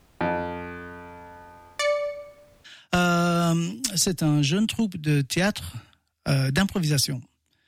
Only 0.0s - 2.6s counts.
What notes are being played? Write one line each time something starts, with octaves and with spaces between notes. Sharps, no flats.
F2
D5 C#7